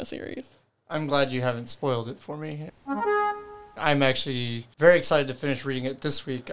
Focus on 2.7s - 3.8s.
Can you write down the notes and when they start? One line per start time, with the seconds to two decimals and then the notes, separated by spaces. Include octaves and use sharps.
2.88 C#4
2.94 G#3
3.00 A#4
3.06 G#4